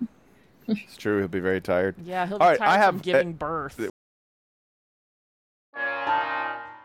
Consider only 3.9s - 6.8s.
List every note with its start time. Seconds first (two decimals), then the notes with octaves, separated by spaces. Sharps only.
5.75 A#2 C#4 C#5
6.07 D#4 A5 B5 F6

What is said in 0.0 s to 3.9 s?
Yeah. It's true. He'll be very tired. Yeah, he'll be All right, tired I have from giving uh, birth.